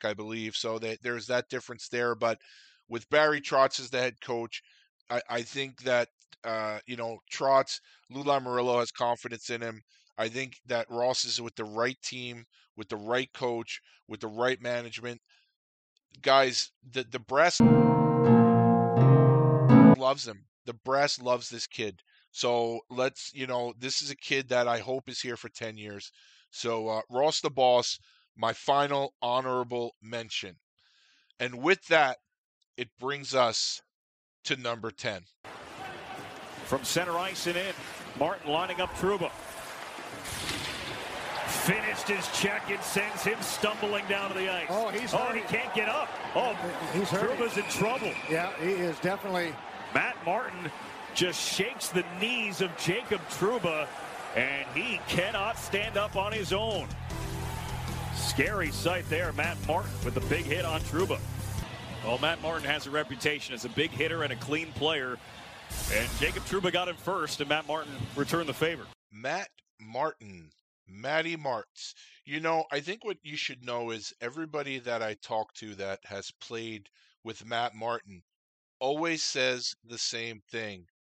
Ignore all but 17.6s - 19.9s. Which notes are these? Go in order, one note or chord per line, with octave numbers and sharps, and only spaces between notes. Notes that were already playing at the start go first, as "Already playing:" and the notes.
Already playing: C3 D#3 A#3 C4
A#2 F3
C3 D#3
A2 E3 B3 C#4